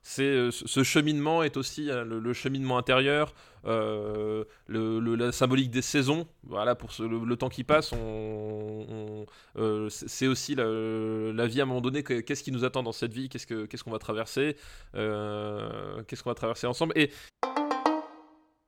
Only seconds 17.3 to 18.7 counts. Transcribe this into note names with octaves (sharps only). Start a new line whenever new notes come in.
C4
D4
C4
D#4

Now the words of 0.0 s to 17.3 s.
euh, ce cheminement est aussi euh, le, cheminement intérieur, le, le- la symbolique des saisons. Voilà, pour le, temps qui passe, euh, c'est aussi la, vie à un moment donné. que- Qu'est-ce qui nous attend dans cette vie Qu'est-ce que- qu'est-ce qu'on va traverser Euh, Qu'est-ce qu'on va traverser ensemble Et,